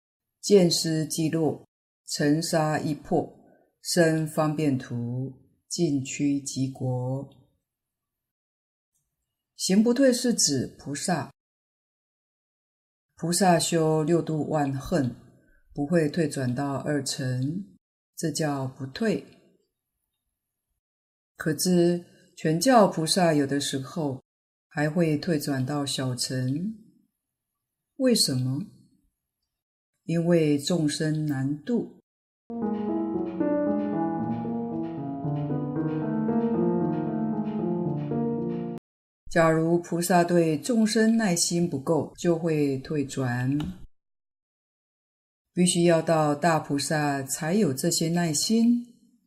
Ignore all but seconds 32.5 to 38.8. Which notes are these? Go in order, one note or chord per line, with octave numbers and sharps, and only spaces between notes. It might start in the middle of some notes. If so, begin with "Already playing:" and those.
Already playing: A#3
G#3
E4
F#3
D4
G#3
E3
A#2
A#3
E3
C#3
D3
B3
D#3
A3
A#3
F3
D#3
A3
G#3
F3
D3
A#3
F3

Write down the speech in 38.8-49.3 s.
假如菩萨对众生耐心不够，就会退转。必须要到大菩萨才有这些耐心，